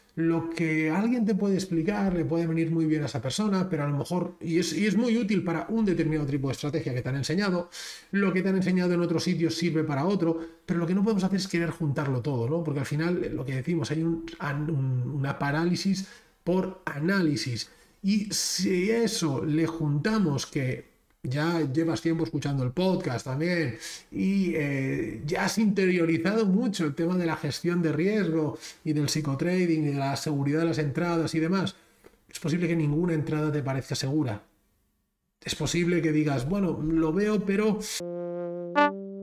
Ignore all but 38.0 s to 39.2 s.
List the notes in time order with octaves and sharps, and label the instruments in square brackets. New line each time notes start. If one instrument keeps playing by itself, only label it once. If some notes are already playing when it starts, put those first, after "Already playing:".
Already playing: [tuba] F3
[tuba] G3 [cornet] D4